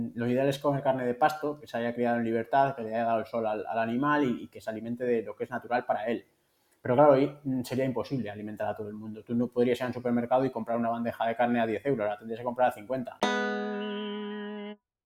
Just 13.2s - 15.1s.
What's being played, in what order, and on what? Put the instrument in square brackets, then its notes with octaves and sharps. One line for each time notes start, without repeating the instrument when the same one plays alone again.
[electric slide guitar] G#3 [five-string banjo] B3